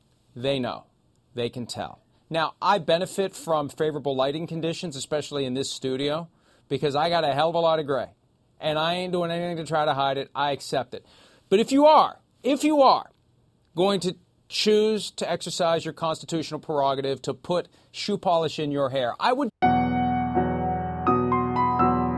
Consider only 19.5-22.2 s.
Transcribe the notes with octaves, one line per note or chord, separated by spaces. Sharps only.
E2 B2 F#3 F#5
E2 B2 F#3
E2 B2 F#3 D#6
C6
B5
E2 B2 F#3 E6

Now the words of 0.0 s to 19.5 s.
they know. They can tell. Now, I benefit from favorable lighting conditions, especially in this studio, because I got a hell of a lot of gray. And I ain't doing anything to try to hide it. I accept it. But if you are, if you are going to choose to exercise your constitutional prerogative to put shoe polish in your hair, I would